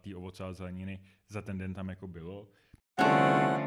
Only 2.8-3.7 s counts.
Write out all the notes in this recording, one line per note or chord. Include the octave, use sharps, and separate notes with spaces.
C2 D3 F3 A3 C#4 F#5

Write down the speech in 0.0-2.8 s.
té ovoce a zeleniny za ten den tam jako bylo